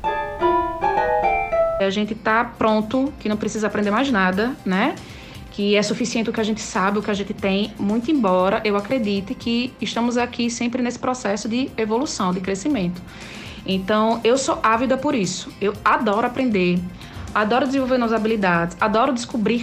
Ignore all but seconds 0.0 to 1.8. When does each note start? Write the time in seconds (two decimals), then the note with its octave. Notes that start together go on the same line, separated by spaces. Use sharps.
0.04 G#4 D5 A5
0.39 E4 F4 B5
0.81 G4 C#5 G#5 A5
0.97 B4 D#5 G#5 A5
1.23 A4 F5 G5
1.52 E5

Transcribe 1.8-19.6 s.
a gente está pronto, que não precisa aprender mais nada, né? Que é suficiente o que a gente sabe, o que a gente tem, muito embora eu acredite que estamos aqui sempre nesse processo de evolução, de crescimento. Então, eu sou ávida por isso. Eu adoro aprender, adoro desenvolver novas habilidades, adoro descobrir